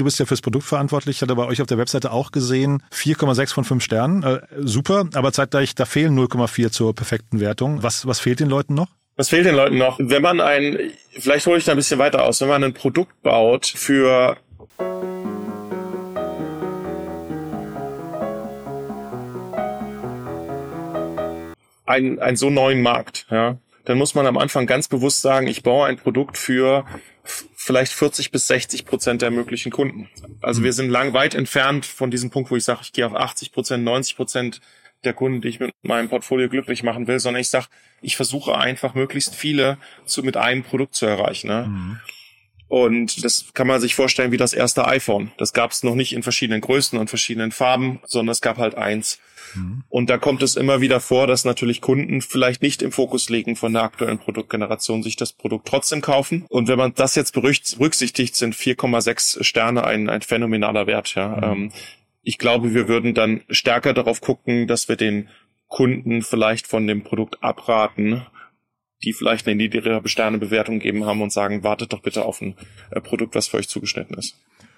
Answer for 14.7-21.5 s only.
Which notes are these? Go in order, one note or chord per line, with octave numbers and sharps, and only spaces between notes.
F#3 C#5 E5
F#3
G#2
G#2
F#3
F#3
E2 D#5
D#3
F#3
E2
E2
D#3
C#2
C#3
E3
D#5
C#2 C#5 E5
C#2
C#3
C#2
B2
F#3
E5
C#2 D#5 F#5
C#2
B2
E2
C#3
E3
E2 D#5
E2 D#5